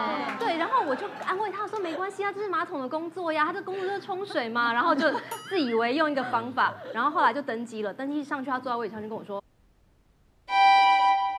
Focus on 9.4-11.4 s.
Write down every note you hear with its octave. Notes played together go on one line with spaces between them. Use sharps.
G5 B5